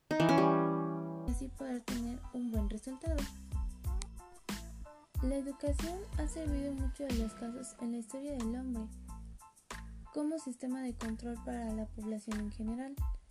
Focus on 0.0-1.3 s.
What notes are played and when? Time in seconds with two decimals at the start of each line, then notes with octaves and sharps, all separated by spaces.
0.11 D#4
0.20 E3
0.29 C#4
0.38 G3